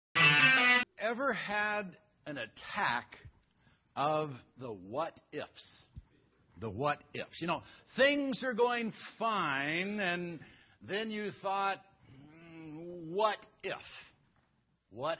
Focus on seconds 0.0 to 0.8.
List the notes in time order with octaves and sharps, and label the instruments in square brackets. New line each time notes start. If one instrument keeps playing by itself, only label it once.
[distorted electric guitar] E3
D3
C4
B3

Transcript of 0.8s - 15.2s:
ever had an attack of the what ifs? The what ifs. You know, things are going fine, and then you thought, mm, what if? What